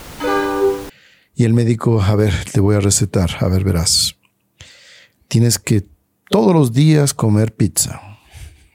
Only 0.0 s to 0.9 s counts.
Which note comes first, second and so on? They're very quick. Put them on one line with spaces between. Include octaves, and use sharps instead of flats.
D4 B4 G4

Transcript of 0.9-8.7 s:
y el médico, a ver, te voy a recetar, a ver, verás. Tienes que todos los días comer pizza.